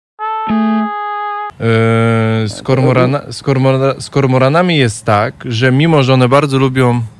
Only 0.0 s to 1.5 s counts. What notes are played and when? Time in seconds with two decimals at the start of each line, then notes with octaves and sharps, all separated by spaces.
0.20 A4
0.50 A3 G#4